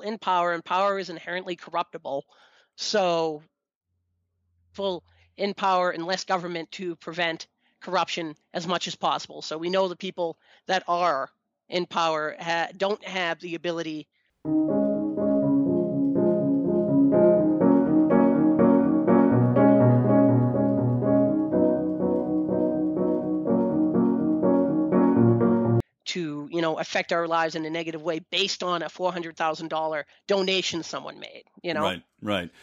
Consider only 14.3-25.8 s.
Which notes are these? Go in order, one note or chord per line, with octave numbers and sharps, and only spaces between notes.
D#3
G#3 C#4
D#3
G#3 C#4
C#3
F3 G#3
C#3
F3 G#3
C#3
F3 G#3
C#3
F3 G#3
D#3
F#3 A#3 C#4
D#3
F#3 A#3 C#4
D#3
F#3 A#3 C#4
D#3
F#3 A#3 C#4
B2
G#3 C#4
B2
G#3 C#4
B2
G#3 C#4
B2
G#3 C#4
D#3
F#3 B3 D#4
D#3
F#3 B3 D#4
D#3
F#3 B3 D#4
D#3
F#3 B3 D#4
D#3
F#3 A#3 C#4
D#3
F#3 A#3 C#4
D#3
F#3 A#3 C#4
D#3
F#3 A#3 C#4
A#2
F#3 A#3
A#2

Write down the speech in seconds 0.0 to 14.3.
in power, and power is inherently corruptible. So, full in power and less government to prevent corruption as much as possible. So we know the people that are in power ha- don't have the ability